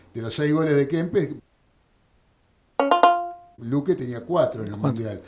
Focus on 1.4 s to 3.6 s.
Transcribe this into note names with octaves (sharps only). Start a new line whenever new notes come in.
C#4
F4
F4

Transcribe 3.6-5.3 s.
Luque tenía cuatro en el Mundial.